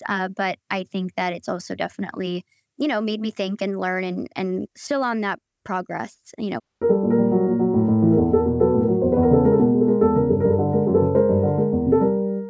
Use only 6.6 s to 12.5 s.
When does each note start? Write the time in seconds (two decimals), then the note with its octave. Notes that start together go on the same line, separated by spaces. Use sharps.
6.81 A#4
6.89 G3 A4
7.03 A#2
7.10 A#4
7.18 G3
7.31 F#3
7.46 A#2
7.59 F#3
7.73 A2
7.88 A2
8.02 E3
8.11 A#4
8.16 E2 A4
8.31 E2 A4
8.38 A#4
8.46 B2
8.59 F#3 A4 B4
8.74 A2
8.81 A#4
8.88 F#3
9.02 E2 C5
9.12 E2 B4
9.22 A#4
9.30 C#3 A4 B4
9.44 G#3 A#4
9.52 A4
9.59 B2 A#4
9.73 G#3
9.81 A4
9.87 G#3 A#4
10.01 E2 A4
10.15 C#3 A#4
10.29 G2 A4
10.40 G2 A#4
10.50 A4
10.59 D3
10.72 G#3 A#4
10.87 F#2
10.94 A4 B4
11.01 C#3
11.15 G#3 A#4 C5
11.29 G2
11.43 D3
11.57 G#3 A#4
11.72 E2
11.86 C3
11.92 A4
12.00 G3 A#4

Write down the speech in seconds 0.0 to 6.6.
Uh, but I think that it's also definitely, you know, made me think and learn and and still on that progress, you know,